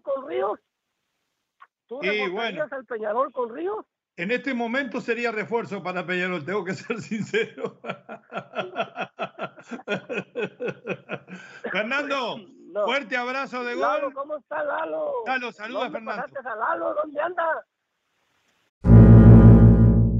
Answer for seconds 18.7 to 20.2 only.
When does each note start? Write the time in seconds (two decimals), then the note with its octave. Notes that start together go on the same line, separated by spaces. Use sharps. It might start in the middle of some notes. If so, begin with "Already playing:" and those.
18.86 A#1 A2